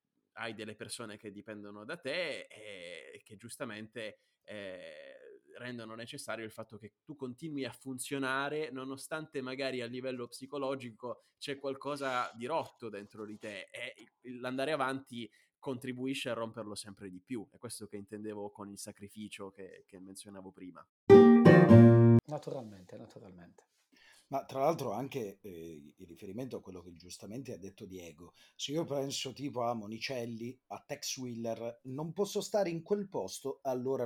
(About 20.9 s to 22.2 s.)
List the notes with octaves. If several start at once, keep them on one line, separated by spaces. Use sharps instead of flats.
A#3 G4
D#3 F3 F#4 A#4 D5
A#2 A#3 F4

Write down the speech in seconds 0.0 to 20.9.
hai delle persone che dipendono da te e, che giustamente eh, rendono necessario il fatto che tu continui a funzionare nonostante magari a livello psicologico c'è qualcosa di rotto dentro di te e l'andare avanti contribuisce a romperlo sempre di più. È questo che intendevo con il sacrificio che, che menzionavo prima.